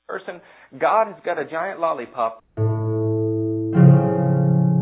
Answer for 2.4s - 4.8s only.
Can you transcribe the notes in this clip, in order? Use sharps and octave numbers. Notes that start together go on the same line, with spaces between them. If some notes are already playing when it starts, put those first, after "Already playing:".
A2
C#3 F3 C4